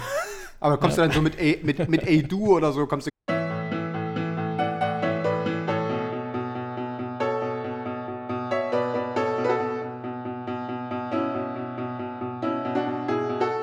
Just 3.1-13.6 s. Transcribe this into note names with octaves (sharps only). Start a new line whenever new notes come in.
E3 C#5 E5
A2
E3
A2
E3
A2
E3 D5 F#5
A2 D5 F#5
E3 C#5 E5
A2 B4 D5
E3
A2 A4 C#5
B2
B2
B2
B2
B2
B2
B2 A4 C#5
B2
B2
B2
B2
B2
B2 C#5 E5
B2 B4 D5
B2 B4 D5
B2 A4 C#5
B2
B4
F#4 A4
B2
B2
B2
B2
B2
B2
B2
B2 C#4 E4
B2
B2
B2
B2
B2
B2 C#4 E4
B2
D4 F#4
B2
B2 E4 G#4
B2
F#4 A4